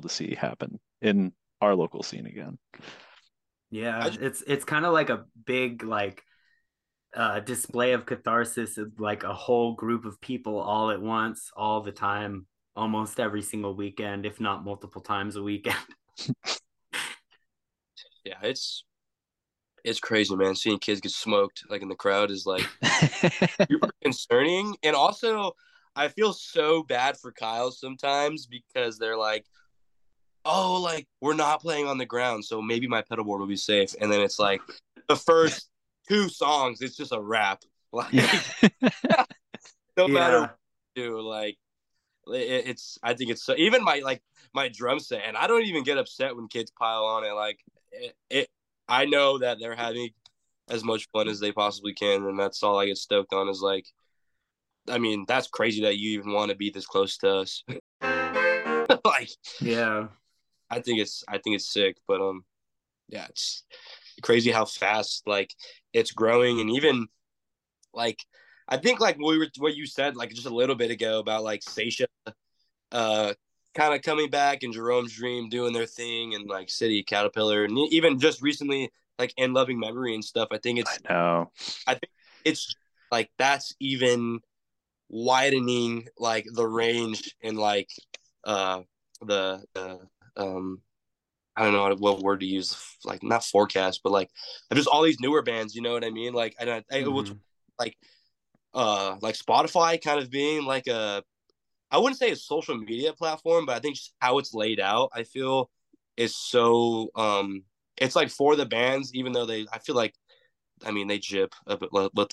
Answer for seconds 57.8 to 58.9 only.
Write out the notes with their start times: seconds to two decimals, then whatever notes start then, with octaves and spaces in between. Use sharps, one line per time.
58.02 E2 E3 C4
58.34 F3 A3 C5
58.65 D#3 G3 A#3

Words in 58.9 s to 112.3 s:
like, Yeah. I think it's I think it's sick, but um, yeah, it's crazy how fast like it's growing, and even like I think like what we were what you said like just a little bit ago about like Saetia, uh, kind of coming back and Jerome's Dream doing their thing, and like City Caterpillar, and even just recently like in Loving Memory and stuff. I think it's I know. I think it's like that's even widening like the range and like uh the the um I don't know what, what word to use like not forecast but like just all these newer bands you know what I mean? Like and I, it was like uh like Spotify kind of being like a I wouldn't say a social media platform but I think just how it's laid out I feel is so um it's like for the bands even though they I feel like I mean they jip a bit with,